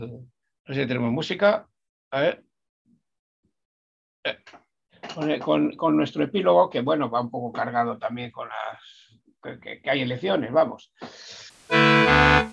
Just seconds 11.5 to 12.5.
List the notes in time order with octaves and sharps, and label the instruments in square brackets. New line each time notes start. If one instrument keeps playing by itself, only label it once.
[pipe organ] D3 A3 E4 B4
D2 D3 B3 D4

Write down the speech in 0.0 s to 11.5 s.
No sé si tenemos música. A ver. Eh, con, con, nuestro epílogo, que bueno, va un poco cargado también con las. Que, hay elecciones, vamos.